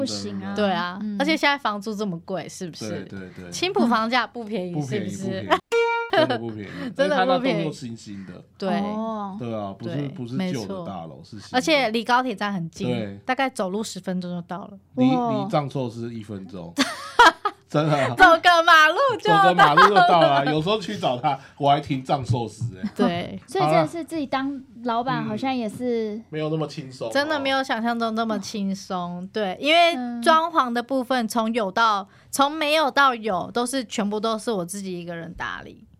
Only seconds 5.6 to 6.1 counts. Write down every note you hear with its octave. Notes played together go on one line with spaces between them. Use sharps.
A#4